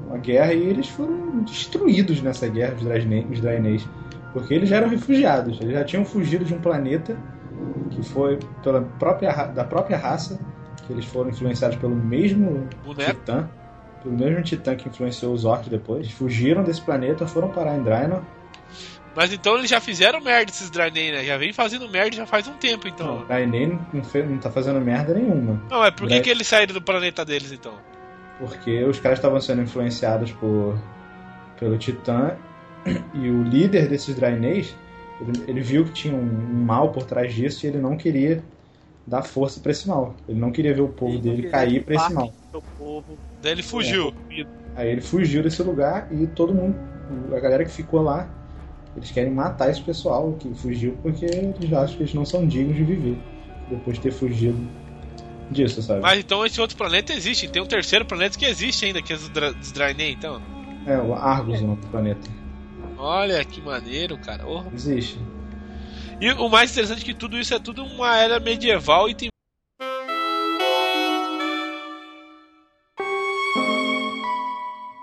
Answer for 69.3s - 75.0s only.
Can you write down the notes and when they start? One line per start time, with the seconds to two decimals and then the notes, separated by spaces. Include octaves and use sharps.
69.80 C4
70.08 E4 G#4 E5
70.59 F#4 C5 E5 A5
70.94 D#4 E6
71.40 D5
73.00 G4 C#6
73.56 A3 C4 D#5
74.24 B5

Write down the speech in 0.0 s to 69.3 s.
Uma guerra e eles foram destruídos nessa guerra, os Draenês. Porque eles já eram refugiados, eles já tinham fugido de um planeta que foi pela própria, da própria raça, que eles foram influenciados pelo mesmo Boneco? Titã, pelo mesmo Titã que influenciou os Orcs depois. Eles fugiram desse planeta, foram parar em Draenor. Mas então eles já fizeram merda esses Draenei, né? Já vem fazendo merda já faz um tempo Não, então. Draenei não, fez- não tá fazendo merda nenhuma. Não, é por que, Dra- que eles saíram do planeta deles então? Porque os caras estavam sendo influenciados por pelo Titã e o líder desses Draenês, ele, ele viu que tinha um, um mal por trás disso e ele não queria dar força pra esse mal. Ele não queria ver o povo Ele dele cair pra esse mal. Daí ele fugiu. Aí ele fugiu desse lugar e todo mundo, a galera que ficou lá, eles querem matar esse pessoal que fugiu porque eles acham que eles não são dignos de viver depois de ter fugido disso, sabe? Mas então esse outro planeta existe. Tem um terceiro planeta que existe ainda, que é os dos Draenei, então. É, o Argus, o nome do planeta. Olha que maneiro, cara. Oh. Existe. E o mais interessante é que tudo isso é tudo uma era medieval e tem